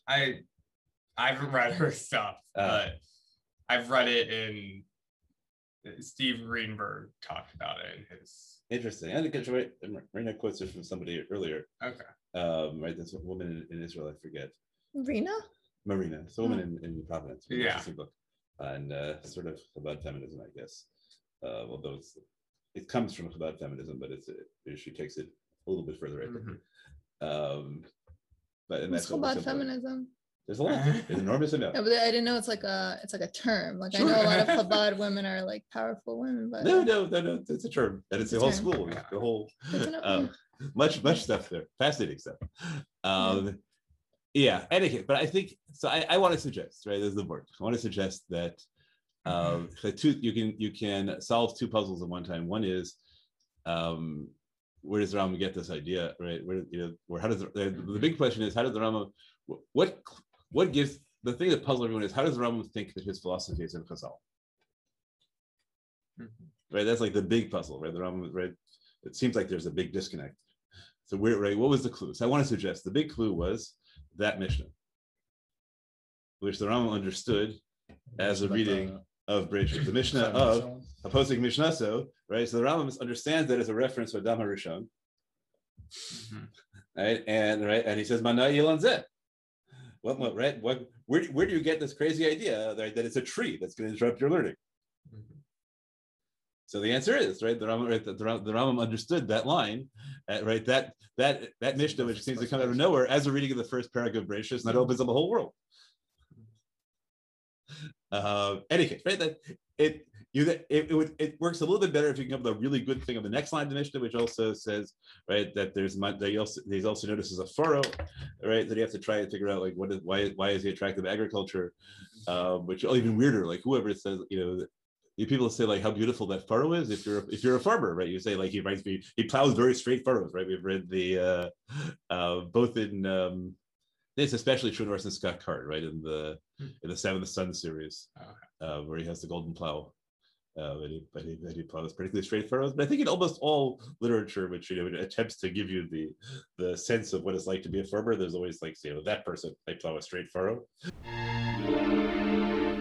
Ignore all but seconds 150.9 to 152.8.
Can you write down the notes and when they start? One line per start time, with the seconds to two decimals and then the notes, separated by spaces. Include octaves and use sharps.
151.01 A#2 A5 A#5 G#6 C7
151.50 G#3 D4 D#4 F4 A4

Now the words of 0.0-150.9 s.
I I haven't read her stuff, uh, but I've read it in. Steve Greenberg talked about it in his. Interesting. I think it's right. Marina quotes it from somebody earlier. Okay. Um, right. This woman in, in Israel, I forget. Marina. Marina. It's a woman oh. in, in Providence. Yeah. Book and uh, sort of about feminism, I guess. Uh, although it comes from about feminism, but it's it, she takes it a little bit further, I think. Mm-hmm. Um, but and that's about feminism. There's a lot. There's enormous amount. Yeah, but I didn't know it's like a it's like a term. Like sure. I know a lot of Chabad women are like powerful women, but no, no, no, no. It's a term, and it's, it's the whole term. school, the whole um, much much stuff there. Fascinating stuff. Um, yeah etiquette but i think so i, I want to suggest right there's the word i want to suggest that um two, you can you can solve two puzzles at one time. One is um where does the Rama get this idea right? Where you know where how does the, the big question is how does the Rama what what gives the thing that puzzles everyone is how does the Rama think that his philosophy is in Chazal mm-hmm. right that's like the big puzzle right? The Rama right? It seems like there's a big disconnect. So where right what was the clue? So I want to suggest the big clue was that Mishnah, which the Rambam understood as a reading of Bridge, the Mishnah of opposing Mishnah. So, right? So the Rambam understands that as a reference to Adam Rishon. Mm-hmm. Right? And right, and he says, Mana Yilan What, what, right? What, where, where do you get this crazy idea right, that it's a tree that's going to interrupt your learning? Mm-hmm. So the answer is right. The Rambam, right, the, the, Rambam understood that line, uh, right? That that that Mishnah, which seems to come out of nowhere, as a reading of the first paragraph of Bereshis, and that opens up the whole world. Uh, any case, right? That it you it, it it works a little bit better if you can come up with a really good thing on the next line of the Mishnah, which also says right that there's he also he's also notices a furrow, right? That you have to try and figure out like what is why why is he attracted to agriculture, um, which oh, even weirder like whoever says you know you people say like how beautiful that furrow is if you're if you're a farmer right you say like he writes me he plows very straight furrows right we've read the uh uh both in um it's especially true in Orson Scott Card, right? In the in the Seventh Son series, Okay. uh, where he has the golden plow. Uh, but he, plows particularly straight furrows. But I think in almost all literature, which you know attempts to give you the the sense of what it's like to be a farmer, there's always like, you know, that person they plow a straight furrow.